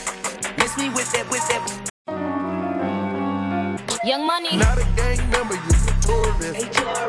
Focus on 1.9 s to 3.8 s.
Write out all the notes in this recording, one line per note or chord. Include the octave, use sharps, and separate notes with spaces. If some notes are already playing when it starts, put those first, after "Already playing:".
F#2 D#4
D4
C#4
D#4
F#2 E4
F4
G2 C4
G2 C#4
F4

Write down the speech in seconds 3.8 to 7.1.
Young money. Not a gang member, you a tourist.